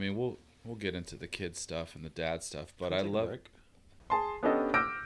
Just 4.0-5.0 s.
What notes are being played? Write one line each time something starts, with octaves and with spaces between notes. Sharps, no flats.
G#4 A5 C6
B3 C#4 D4 G4 A4 D#5
D6 E6 F6 G6 A#6 D7